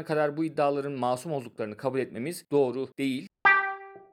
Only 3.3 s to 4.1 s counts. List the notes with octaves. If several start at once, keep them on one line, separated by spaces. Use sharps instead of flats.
G4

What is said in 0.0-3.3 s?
kadar bu iddiaların masum olduklarını kabul etmemiz doğru değil.